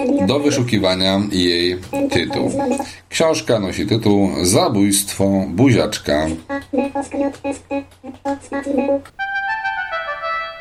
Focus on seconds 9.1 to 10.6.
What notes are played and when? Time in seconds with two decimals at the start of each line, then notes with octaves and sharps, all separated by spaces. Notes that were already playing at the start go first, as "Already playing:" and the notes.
9.19 G5
9.34 G5
9.48 A5
9.63 G5
9.77 F#5
9.92 E5
10.08 D5
10.22 E5